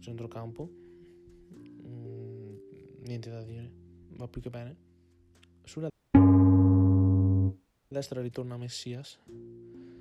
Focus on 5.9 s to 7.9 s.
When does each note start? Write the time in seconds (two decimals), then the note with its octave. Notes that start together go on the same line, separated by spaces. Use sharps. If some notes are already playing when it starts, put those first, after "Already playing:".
6.15 G2 C#4